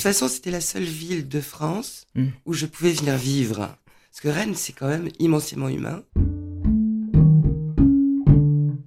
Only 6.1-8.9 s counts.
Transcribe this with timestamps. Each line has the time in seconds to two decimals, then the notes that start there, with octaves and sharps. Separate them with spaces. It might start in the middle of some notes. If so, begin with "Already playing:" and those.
6.16 F2 D4
6.64 A3
7.14 D#3 F#3
7.44 D#3
7.78 C#4
8.27 D3 D4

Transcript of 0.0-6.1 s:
façon, c'était la seule ville de France mhm. où je pouvais venir vivre. Parce que Rennes, c'est quand même immensément humain.